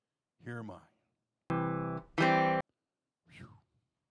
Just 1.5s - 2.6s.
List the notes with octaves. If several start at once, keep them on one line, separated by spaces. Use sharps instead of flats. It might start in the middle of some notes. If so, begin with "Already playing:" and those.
Already playing: C3 E3 G3
E3 G3 C4